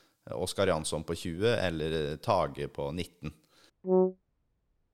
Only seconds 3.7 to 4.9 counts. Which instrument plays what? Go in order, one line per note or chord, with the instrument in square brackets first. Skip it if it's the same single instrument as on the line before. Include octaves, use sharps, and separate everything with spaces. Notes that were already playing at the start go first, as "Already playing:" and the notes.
[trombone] F#3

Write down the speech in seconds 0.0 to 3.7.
Oskar Jansson på 20 eller Tage på 19.